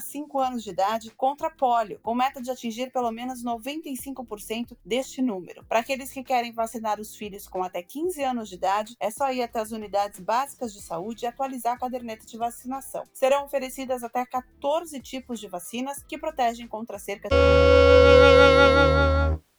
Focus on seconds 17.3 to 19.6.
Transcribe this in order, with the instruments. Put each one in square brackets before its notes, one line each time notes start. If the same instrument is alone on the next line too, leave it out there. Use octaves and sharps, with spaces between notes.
[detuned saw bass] D#2 [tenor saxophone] C#4 [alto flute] B4